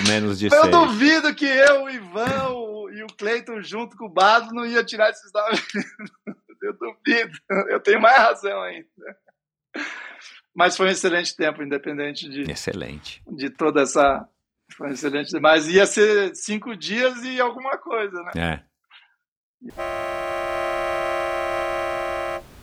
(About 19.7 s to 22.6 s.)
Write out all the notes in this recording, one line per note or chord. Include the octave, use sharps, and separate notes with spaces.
F4 C#5 D#5 E5 G5